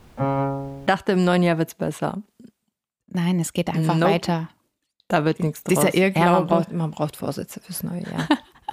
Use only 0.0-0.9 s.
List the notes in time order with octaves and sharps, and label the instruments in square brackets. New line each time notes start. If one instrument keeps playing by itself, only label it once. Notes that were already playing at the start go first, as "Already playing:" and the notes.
[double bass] C#3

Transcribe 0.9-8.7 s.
dachte, im neuen Jahr wird's besser. Nein, es geht einfach Nope. weiter. Da wird nichts draus. Dieser Irrglaube. Ja, man braucht, man braucht Vorsätze fürs neue Jahr.